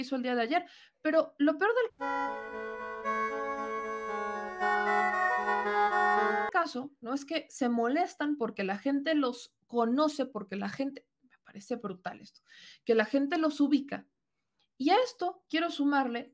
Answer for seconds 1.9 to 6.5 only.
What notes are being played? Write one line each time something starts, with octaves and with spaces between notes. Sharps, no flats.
C#4 B4
A3
A3
A3
A3 C#5
C#4
A3
A3
G#3
F#4
G#3 F#5
F#4 E5
F#4 D#5
B4
G#3
B4
G#3 G#4
G#3 F#4
A3 G#4